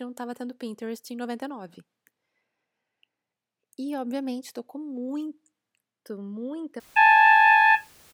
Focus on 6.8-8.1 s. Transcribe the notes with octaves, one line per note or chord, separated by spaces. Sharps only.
G#5 A5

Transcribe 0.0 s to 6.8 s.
não estava tendo Pinterest em 99. E, obviamente, tocou muito, muita